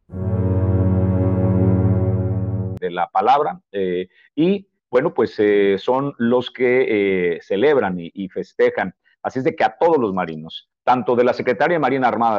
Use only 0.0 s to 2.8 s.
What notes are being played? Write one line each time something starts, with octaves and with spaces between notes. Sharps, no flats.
F#2 A2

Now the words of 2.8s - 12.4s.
de la palabra, eh, y bueno, pues eh, son los que celebran y, festejan. Así es de que a todos los marinos, tanto de la Secretaría de Marina Armada